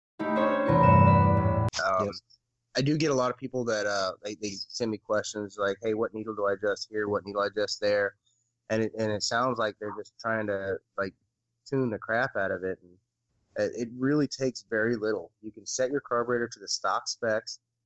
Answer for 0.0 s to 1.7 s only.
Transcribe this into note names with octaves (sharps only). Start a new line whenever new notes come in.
A3 D#4 E4 G4
C#4 D4 A4 C5 C#5
E2 C3 A#4 B4 C#7
G2 F#5 E7
D5 B6
A2